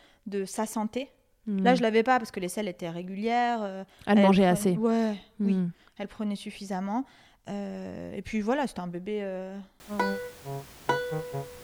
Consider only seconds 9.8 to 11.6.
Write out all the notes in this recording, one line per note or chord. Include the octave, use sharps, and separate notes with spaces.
G#3
G3 B4
C#3
C#3 B4
D#3
C#3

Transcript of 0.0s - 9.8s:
de, sa santé, hmm. là je l'avais pas parce que les selles étaient régulières. elle, mangeait assez. Ouais, oui. Hmm. Elle prenait suffisamment. et puis voilà, c'était un bébé